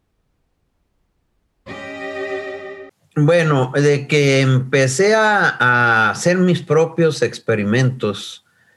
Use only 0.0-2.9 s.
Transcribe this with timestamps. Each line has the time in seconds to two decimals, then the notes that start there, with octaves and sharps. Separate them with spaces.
1.66 C#4 G4 D#5